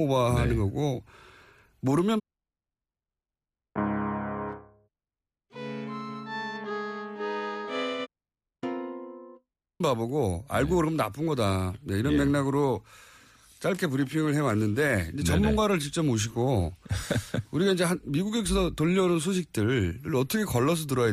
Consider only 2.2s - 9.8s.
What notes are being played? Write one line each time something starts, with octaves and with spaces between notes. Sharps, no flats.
C#2 G#2
C#3 A3 B4
C6 E6
G#3 A3 A5
G#4
D#4 G#4 B4
C4 B4 D5 E5
B3 C4 F4 A#4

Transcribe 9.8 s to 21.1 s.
바보고 알고 그러면 나쁜 거다. 네, 이런 예. 맥락으로 짧게 브리핑을 해왔는데 이제. 전문가를 직접 모시고 우리가 이제 한 미국에서 돌려오는 소식들을 어떻게 걸러서 들어야